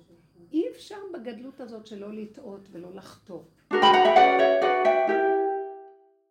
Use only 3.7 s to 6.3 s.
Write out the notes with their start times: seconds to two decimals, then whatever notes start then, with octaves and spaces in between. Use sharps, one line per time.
3.71 D4 F#4 A#4
3.82 G5 B5
3.93 F#5 A#5
4.05 E5 G5
4.16 C#4 F#4 B4 D5 F#5
4.39 C#5 E5
4.62 D4 F#4 B4 D5 F#5
4.85 E5 G5
5.07 E4 G4 A#4